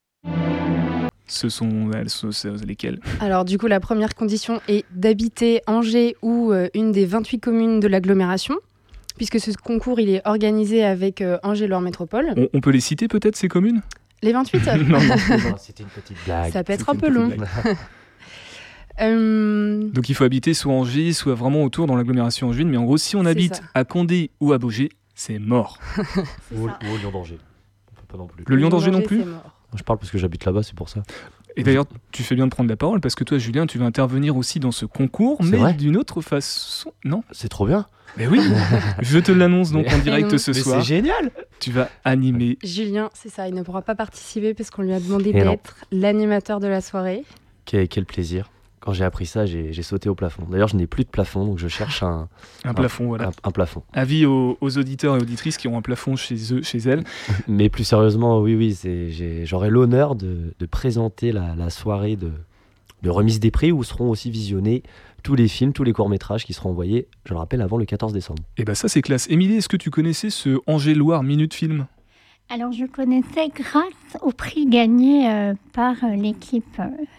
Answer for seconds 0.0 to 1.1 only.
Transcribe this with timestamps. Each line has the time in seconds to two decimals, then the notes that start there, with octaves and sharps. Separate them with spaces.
0.23 F2 E3 D4
0.72 B3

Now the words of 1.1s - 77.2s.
Ce sont ce- lesquelles? Alors du coup, la première condition est d'habiter Angers ou euh, une des 28 communes de l'agglomération, puisque ce concours il est organisé avec euh, Angers-Loire Métropole. on, on peut les citer peut-être ces communes? Les 28 Non, non. C'était une petite blague. Ça peut être un peu long. Euh, Donc il faut habiter soit Angers, soit vraiment autour dans l'agglomération angevine. Mais en gros, si on habite ça. à Condé ou à Beaugé, c'est mort. Ou, au- ou au Lion d'Angers. Pas non plus. Le Lion d'Angers non plus mort. Je parle parce que j'habite là-bas, c'est pour ça. Et d'ailleurs, tu fais bien de prendre la parole parce que toi, Julien, tu vas intervenir aussi dans ce concours, mais d'une autre façon. Non C'est trop bien. Mais oui Je te l'annonce donc en direct non. ce Mais soir. c'est génial. Tu vas animer. Julien, c'est ça, il ne pourra pas participer parce qu'on lui a demandé d'être l'animateur de la soirée. Quel, quel plaisir. Quand j'ai appris ça, j'ai sauté au plafond. D'ailleurs, je n'ai plus de plafond, donc je cherche un, Un plafond, voilà. un, un plafond. Avis aux, aux auditeurs et auditrices qui ont un plafond chez eux, chez elles. Mais plus sérieusement, oui, oui, j'aurai l'honneur de, de présenter la, la soirée de, de remise des prix où seront aussi visionnés tous les films, tous les courts-métrages qui seront envoyés, je le rappelle, avant le 14 décembre. Et bah ça c'est classe. Émilie, est-ce que tu connaissais ce Angéloire Minute Film? Alors je connaissais grâce au prix gagné euh, par euh, l'équipe euh,